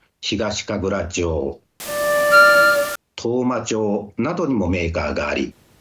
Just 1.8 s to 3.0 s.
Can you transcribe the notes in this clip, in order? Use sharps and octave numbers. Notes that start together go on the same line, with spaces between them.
D5
F6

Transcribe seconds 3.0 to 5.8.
東馬町などにもメーカーがあり、